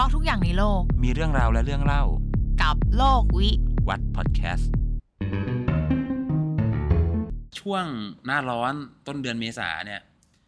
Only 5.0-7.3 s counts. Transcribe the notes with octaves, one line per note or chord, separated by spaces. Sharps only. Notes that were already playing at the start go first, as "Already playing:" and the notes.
G2
G2
B2
D#2
C4
C4
D#3
A2
D2
E2
A3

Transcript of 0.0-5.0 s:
เพราะทุกอย่างในโลก มีเรื่องราวและเรื่องเล่ากับโลกวิวัฒน์พอดแคสต์